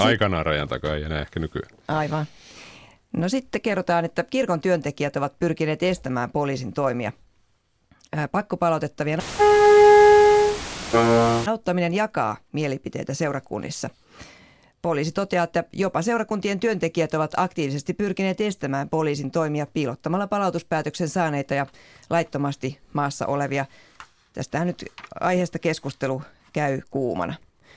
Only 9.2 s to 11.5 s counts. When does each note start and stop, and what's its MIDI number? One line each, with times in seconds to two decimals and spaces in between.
9.40 10.51 68
10.94 11.38 46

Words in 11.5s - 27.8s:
auttaminen jakaa mielipiteitä seurakunnissa. Poliisi toteaa, että jopa seurakuntien työntekijät ovat aktiivisesti pyrkineet estämään poliisin toimia piilottamalla palautuspäätöksen saaneita ja laittomasti maassa olevia. Tästähän nyt aiheesta keskustelu käy kuumana.